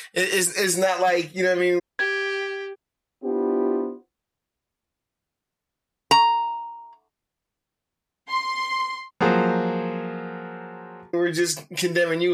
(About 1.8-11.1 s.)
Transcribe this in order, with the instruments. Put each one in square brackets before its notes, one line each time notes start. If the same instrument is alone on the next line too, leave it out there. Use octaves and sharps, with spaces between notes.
[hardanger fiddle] G4 [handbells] G#6
[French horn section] B3 D4 E4 F4 G4 C5
[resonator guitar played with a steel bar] A#5
[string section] C6
[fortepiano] F3 F#3 A#3 G#4 C5